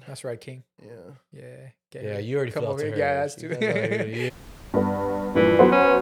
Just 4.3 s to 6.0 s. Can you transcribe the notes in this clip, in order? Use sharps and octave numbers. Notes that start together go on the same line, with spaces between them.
G2 B3
G2 A#2 E3 F3
F#3 B3 C5
C#4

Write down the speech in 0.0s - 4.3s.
That's right, King. Yeah. Yeah. Get yeah. You already Come fell over to here. her. Yeah, that's too.